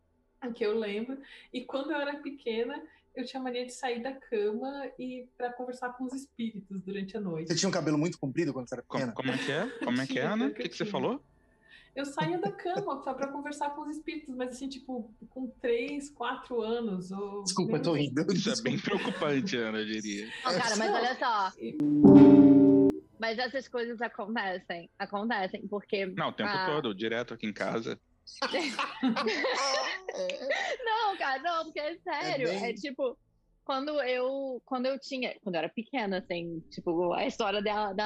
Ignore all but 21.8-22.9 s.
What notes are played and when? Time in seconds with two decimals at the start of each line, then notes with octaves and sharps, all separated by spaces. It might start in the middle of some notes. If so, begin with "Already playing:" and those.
Already playing: D3
22.03 C#3 G3 D4